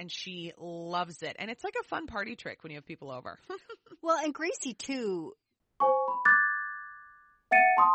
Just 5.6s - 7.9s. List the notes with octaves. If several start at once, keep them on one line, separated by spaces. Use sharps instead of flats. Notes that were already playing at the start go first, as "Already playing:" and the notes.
C5 G#5 C#6
B5
D6 F#6 G#6 A6
E5 F#5 A6 C#7 D#7
A5 C6 D#6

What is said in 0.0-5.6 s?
and she loves it. And it's like a fun party trick when you have people over. Well, and Gracie too